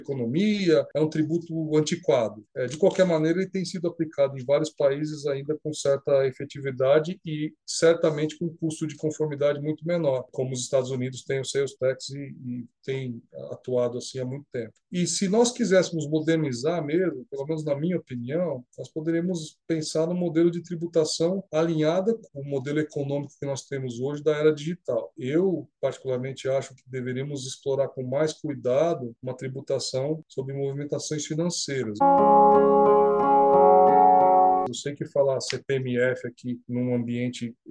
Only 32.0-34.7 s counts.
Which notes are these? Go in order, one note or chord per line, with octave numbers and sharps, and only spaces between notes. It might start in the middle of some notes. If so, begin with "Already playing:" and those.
Already playing: F3 C#4
G#3
C#4 G#4
G#3
C#4 G#4
F#3
C#4 F#4 A4
F#3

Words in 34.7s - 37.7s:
Eu sei que falar CPMF aqui num ambiente